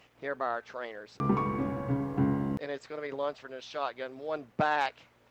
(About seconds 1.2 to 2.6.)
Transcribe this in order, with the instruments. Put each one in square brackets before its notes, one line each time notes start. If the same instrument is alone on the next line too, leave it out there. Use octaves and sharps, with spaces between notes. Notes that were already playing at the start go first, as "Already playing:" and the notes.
Already playing: [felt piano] C#2 C#3 D6
G3
C#6
C#4
C#3
C#2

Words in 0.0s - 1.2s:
here by our trainers.